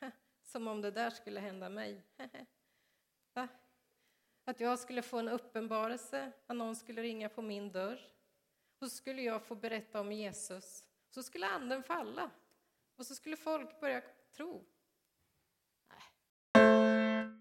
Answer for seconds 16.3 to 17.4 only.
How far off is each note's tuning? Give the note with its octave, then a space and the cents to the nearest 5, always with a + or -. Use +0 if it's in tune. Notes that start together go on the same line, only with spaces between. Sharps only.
A3 +0 C5 +25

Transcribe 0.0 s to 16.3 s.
som om det där skulle hända mig. Att jag skulle få en uppenbarelse, att någon skulle ringa på min dörr. Och så skulle jag få berätta om Jesus. Så skulle anden falla. Och så skulle folk börja tro. Nej,